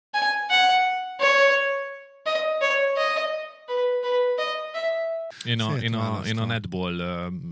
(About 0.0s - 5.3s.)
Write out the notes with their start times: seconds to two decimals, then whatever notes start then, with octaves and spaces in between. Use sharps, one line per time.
0.14 G#5
0.50 F#5
1.20 C#5
2.26 D#5
2.61 C#5
2.97 D#5
3.68 B4
4.03 B4
4.38 D#5
4.74 E5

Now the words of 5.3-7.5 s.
Én a, én a, én a netball